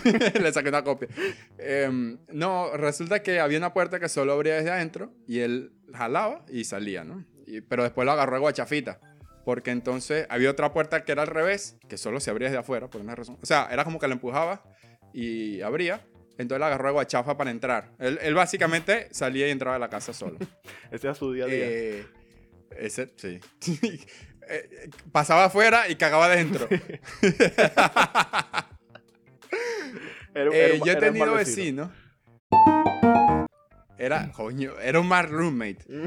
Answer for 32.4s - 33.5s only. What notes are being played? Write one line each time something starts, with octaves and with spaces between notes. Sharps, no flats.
A5
D#4
G5
A#3
G#5
D#2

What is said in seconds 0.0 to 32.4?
le saqué una copia. Em, no, resulta que había una puerta que solo abría desde adentro y él jalaba y salía, ¿no? pero después lo agarró a guachafita. Porque entonces había otra puerta que era al revés, que solo se abría desde afuera, por una razón. O sea, era como que le empujaba y abría. Entonces le agarró a guachafa para entrar. Él, básicamente salía y entraba a la casa solo. Ese era su día a día. Eh, ese, sí. Eh, pasaba afuera y cagaba adentro. Eh, yo he tenido vecinos.